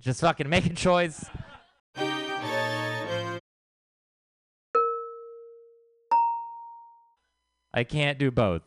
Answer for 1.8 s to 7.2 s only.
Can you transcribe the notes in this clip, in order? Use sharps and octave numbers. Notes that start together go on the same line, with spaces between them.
C#3 D#4 G4 G5 G6
A#2 D#4 A4 C#5 C#6 A6
A1 F3 C5 G6
A#4
A#5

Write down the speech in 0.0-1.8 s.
Just fucking make a choice.